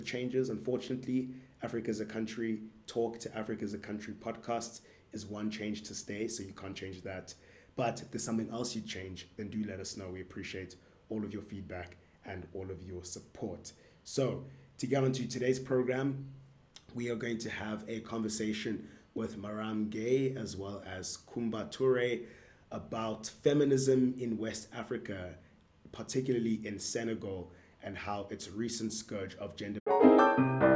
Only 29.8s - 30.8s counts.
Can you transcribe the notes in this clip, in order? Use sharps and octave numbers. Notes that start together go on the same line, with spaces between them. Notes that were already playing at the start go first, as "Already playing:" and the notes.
G#4 C#5 F#5 A#5
C4 D#4 E4 G#4 A#4
C#5 G5 A5 D6 E6 G6
C3
C2 D5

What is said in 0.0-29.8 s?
the changes. Unfortunately, Africa is a Country Talk to Africa is a Country podcast is one change to stay, so you can't change that. But if there's something else you'd change, then do let us know. We appreciate all of your feedback and all of your support. So, to get on to today's program, we are going to have a conversation with Marame Gueye as well as Coumba Toure about feminism in West Africa, particularly in Senegal, and how its recent scourge of gender